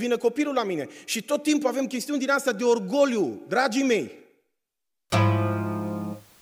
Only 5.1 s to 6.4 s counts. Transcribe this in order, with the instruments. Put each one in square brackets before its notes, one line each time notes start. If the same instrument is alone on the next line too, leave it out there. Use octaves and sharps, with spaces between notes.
[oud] G#2 F3 E4